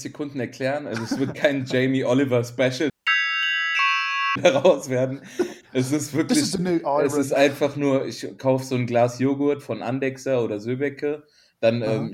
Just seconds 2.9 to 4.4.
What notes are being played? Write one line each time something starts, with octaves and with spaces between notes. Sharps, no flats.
E6 G6 G#6 B6 C#7 F7
F#7
C#6 C#7 D7 E7